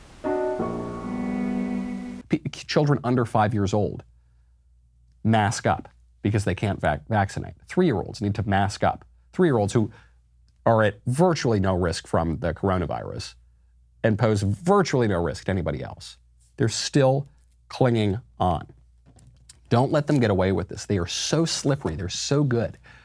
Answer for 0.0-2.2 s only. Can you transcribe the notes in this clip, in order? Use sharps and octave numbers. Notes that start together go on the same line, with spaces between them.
D4 F#4 D#5
A#1 C#6
G3 B3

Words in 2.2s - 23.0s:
children under five years old mask up because they can't vac- vaccinate. Three year olds need to mask up. Three year olds who are at virtually no risk from the coronavirus and pose virtually no risk to anybody else. They're still clinging on. Don't let them get away with this. They are so slippery. They're so good